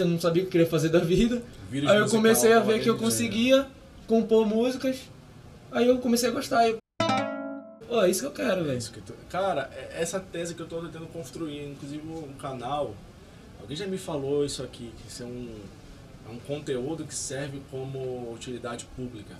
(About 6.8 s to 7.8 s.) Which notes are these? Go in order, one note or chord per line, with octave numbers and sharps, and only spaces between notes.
E4
C4
C#4